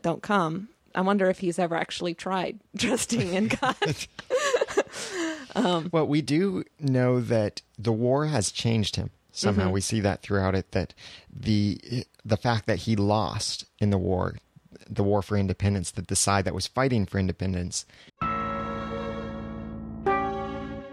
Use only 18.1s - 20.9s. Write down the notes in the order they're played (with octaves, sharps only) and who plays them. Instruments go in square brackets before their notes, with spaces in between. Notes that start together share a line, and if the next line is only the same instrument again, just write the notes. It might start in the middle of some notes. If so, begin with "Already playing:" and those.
[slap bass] A1 D2 G#2 [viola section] A#4 C#5 [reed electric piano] E6
[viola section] C#4 C#5 [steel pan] G4